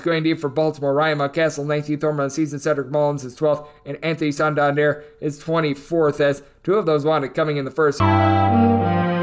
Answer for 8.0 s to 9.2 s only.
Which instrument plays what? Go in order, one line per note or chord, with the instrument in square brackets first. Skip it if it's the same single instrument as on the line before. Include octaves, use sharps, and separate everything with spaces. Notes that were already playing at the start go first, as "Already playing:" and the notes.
Already playing: [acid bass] G2 [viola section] E4
[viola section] A#3
F3